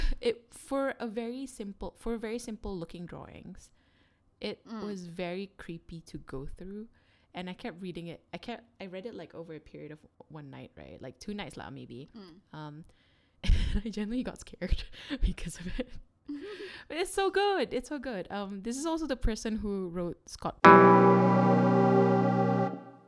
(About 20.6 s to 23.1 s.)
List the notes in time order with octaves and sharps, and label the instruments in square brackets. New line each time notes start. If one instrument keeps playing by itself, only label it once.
[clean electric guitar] B2 F#3 B3 [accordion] D#3 C#4 G4 [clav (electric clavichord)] E3 [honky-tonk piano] G3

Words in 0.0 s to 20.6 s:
it for a very simple for very simple looking drawings it Mm. was very creepy to go through and i kept reading it i kept i read it like over a period of one night right like two nights lah maybe Mm. um i generally got scared because of it it's so good it's so good um this is also the person who wrote scott